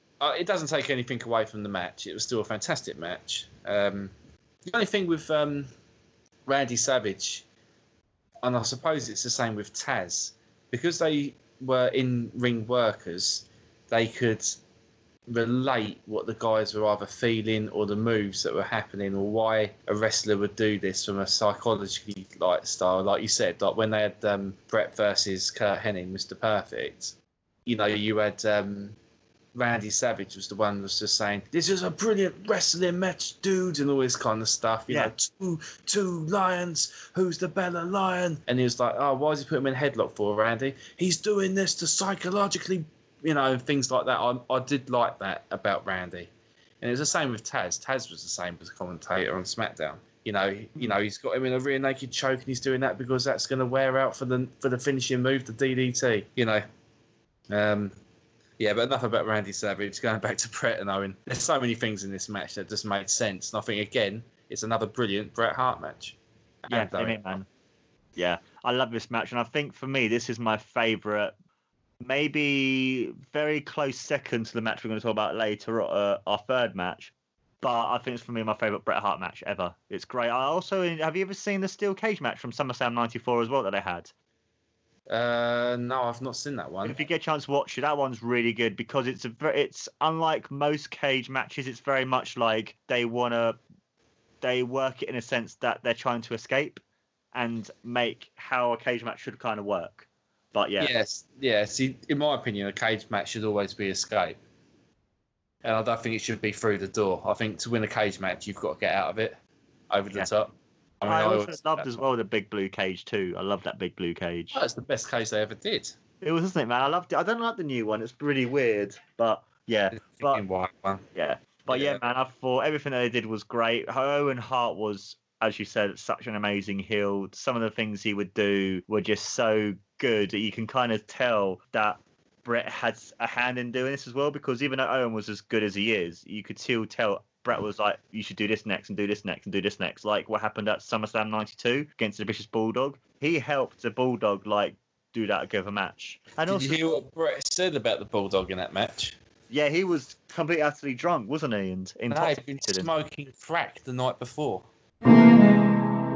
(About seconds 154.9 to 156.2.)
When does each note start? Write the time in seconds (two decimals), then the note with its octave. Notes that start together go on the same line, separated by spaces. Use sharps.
155.04 C3 E3 A3 A#3
155.39 G#3
155.73 G#3